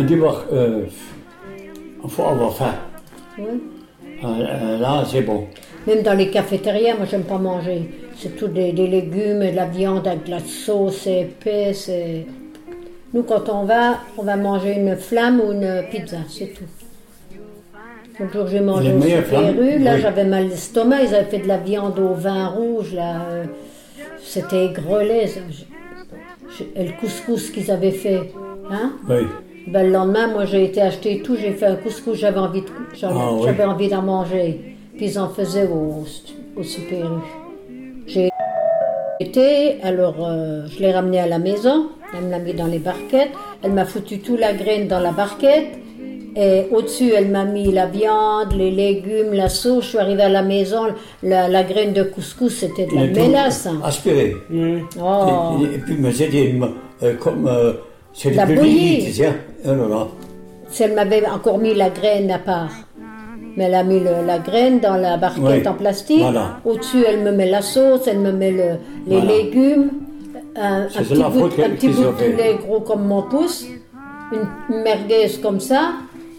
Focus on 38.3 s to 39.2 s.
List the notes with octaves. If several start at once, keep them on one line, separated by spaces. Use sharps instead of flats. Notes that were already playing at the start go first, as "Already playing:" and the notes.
Already playing: F#5
E5
D#5
C#5